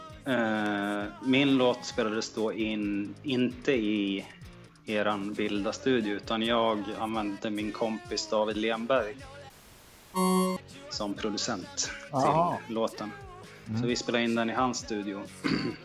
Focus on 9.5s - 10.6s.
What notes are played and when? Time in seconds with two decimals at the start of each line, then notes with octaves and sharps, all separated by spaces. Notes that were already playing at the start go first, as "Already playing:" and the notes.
10.15 F#3 A#5 C6 C#6